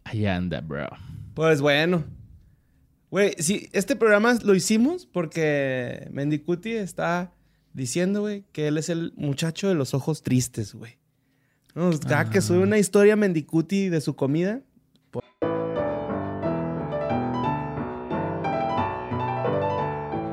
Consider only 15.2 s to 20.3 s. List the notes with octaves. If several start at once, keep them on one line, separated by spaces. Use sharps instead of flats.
A1 A2 E3 B4
E1 D2 D3 D5
G1 G2 D3
E1 E2 E3 E5
D2 D3
D5
E5
E1 E2 B2 G5
B5
D2 D3 A5
B1 B2
G1 G2 E3 A5
E1 E2 D3 G5
E5
G5
B5
B1 B2 A5
B1 B2 B5
A5
G5
E5
G1 G2 D3 B4
D5
A5
B5
D2 D3 A5
A2 E3 G5